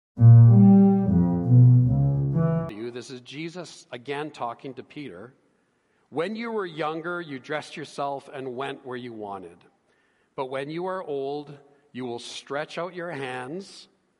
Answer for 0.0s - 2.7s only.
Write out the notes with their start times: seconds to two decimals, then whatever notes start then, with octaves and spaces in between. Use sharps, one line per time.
0.18 A#2
0.49 G3
1.09 F2
1.45 B2
1.89 C#2
2.34 E3